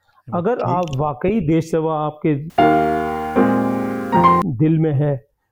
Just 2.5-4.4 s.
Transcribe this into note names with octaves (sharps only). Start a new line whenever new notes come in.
D#2 D#3 A#3 F5
A#2 G#3 C4
F2 F3 C4 A#5
C6